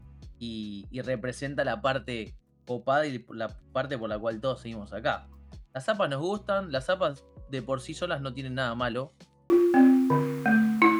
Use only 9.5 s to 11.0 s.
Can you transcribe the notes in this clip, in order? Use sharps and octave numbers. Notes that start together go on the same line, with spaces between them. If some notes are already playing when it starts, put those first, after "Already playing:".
Already playing: F4
C4
D3
A3
E4